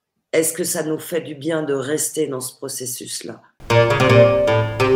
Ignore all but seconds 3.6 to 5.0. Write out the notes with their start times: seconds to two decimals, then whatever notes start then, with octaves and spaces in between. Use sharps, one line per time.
3.70 A#2
3.90 C#3
4.00 C3
4.10 A#2
4.47 A2
4.80 C3